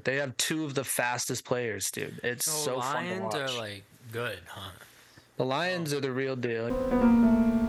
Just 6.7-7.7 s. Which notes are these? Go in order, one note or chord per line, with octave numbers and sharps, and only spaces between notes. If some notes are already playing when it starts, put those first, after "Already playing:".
Already playing: B3 C4
B3
A#3
A3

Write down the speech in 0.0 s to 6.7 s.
They have two of the fastest players, dude. It's The so fun to Lions watch. are like good, huh? the Lions are the real deal.